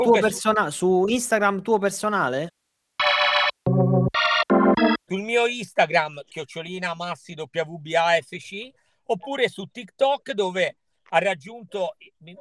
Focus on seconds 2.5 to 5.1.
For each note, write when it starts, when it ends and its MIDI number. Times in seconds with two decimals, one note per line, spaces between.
3.00 3.49 74
3.00 3.49 78
3.00 3.49 80
3.00 3.49 83
3.00 3.49 85
3.00 3.49 88
3.66 4.08 48
3.66 4.08 54
4.14 4.43 75
4.14 4.43 77
4.14 4.43 82
4.14 4.43 85
4.14 4.43 86
4.14 4.43 89
4.50 4.74 55
4.50 4.74 57
4.50 4.74 60
4.50 4.74 65
4.77 4.95 57
4.77 4.95 58
4.77 4.95 63
4.77 4.95 76
4.77 4.95 92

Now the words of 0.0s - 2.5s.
tuo persona- su... su Instagram tuo personale?